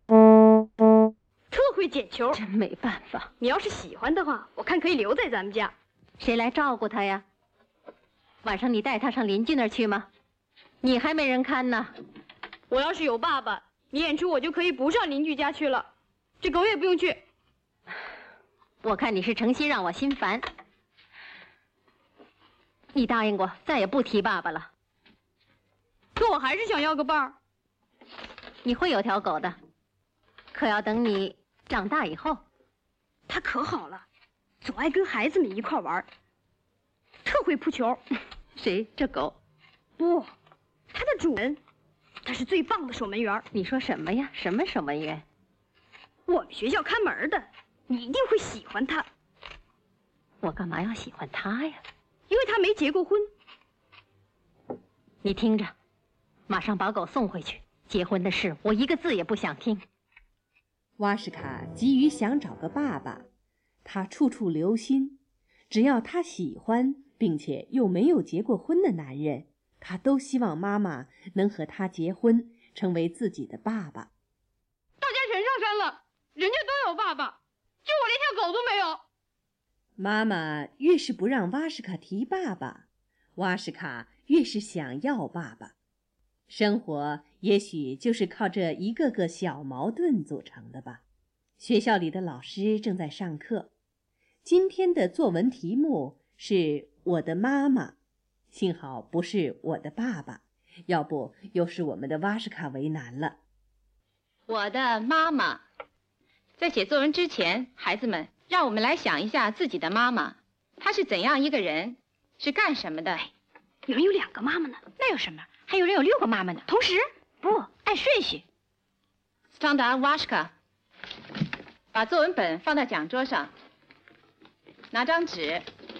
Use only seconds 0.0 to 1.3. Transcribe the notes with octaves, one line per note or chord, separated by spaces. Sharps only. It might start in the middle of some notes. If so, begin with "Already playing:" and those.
A3
A3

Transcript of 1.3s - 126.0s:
特会捡球。真没办法。你要是喜欢的话，我看可以留在咱们家。谁来照顾它呀？晚上你带它上邻居那儿去吗？你还没人看呢。我要是有爸爸，你演出我就可以不上邻居家去了，这狗也不用去。我看你是诚心让我心烦。你答应过再也不提爸爸了，可我还是想要个伴儿。你会有条狗的，可要等你长大以后。它可好了，总爱跟孩子们一块玩，特会扑球。谁？这狗？不，它的主人。他是最棒的守门员。你说什么呀？什么守门员？我们学校看门的，你一定会喜欢他。我干嘛要喜欢他呀？因为他没结过婚。你听着，马上把狗送回去。结婚的事，我一个字也不想听。瓦什卡急于想找个爸爸，他处处留心，只要他喜欢并且又没有结过婚的男人，他都希望妈妈能和他结婚，成为自己的爸爸。大家全上山了，人家都有爸爸，就我连条狗都没有。妈妈越是不让瓦什卡提爸爸，瓦什卡越是想要爸爸。生活也许就是靠这一个个小矛盾组成的吧。学校里的老师正在上课，今天的作文题目是我的妈妈，幸好不是我的爸爸，要不又是我们的瓦什卡为难了。我的妈妈，在写作文之前，孩子们，让我们来想一下自己的妈妈，她是怎样一个人，是干什么的？有人有两个妈妈呢，那有什么？还有人有六个妈妈呢，同时不按顺序。斯汤达瓦什卡，把作文本放在讲桌上，拿张纸，